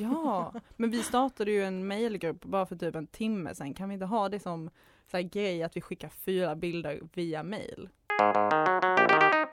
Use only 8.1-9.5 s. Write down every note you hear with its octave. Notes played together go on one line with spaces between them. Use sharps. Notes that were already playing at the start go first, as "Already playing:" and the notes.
Already playing: G#4
G#2
G#2
D#3
F#3
F#3
A#1 G4
G4
D#3
G4
D#4